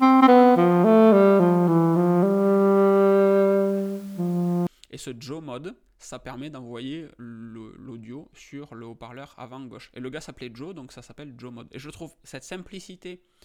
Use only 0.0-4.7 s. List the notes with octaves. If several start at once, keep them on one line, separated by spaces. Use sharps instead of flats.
C4
C4
B3
F3
A3
G3
F3
E3
F3
G3
F3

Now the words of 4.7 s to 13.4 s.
Et ce Joe Mode, ça permet d'envoyer l'audio sur le haut-parleur avant gauche. Et le gars s'appelait Joe, donc ça s'appelle Joe Mode. Et je trouve cette simplicité